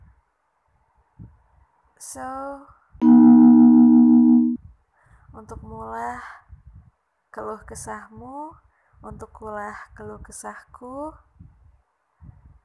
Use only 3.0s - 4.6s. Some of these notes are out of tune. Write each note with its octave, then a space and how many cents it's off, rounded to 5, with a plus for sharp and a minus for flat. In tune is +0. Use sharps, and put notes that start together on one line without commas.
B3 -40 D#4 +0